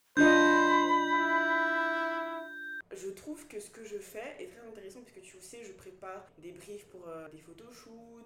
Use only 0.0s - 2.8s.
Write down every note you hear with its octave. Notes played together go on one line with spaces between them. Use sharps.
D4 F4 C5 D#5 B5 G6
E4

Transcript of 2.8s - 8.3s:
Je trouve que ce que je fais est très intéressant, puisque tu sais, je prépare des briefs pour euh, des photoshoots.